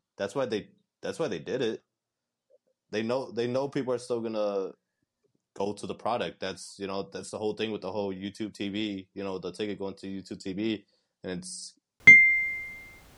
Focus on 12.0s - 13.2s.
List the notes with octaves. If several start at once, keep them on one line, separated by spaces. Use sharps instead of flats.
C7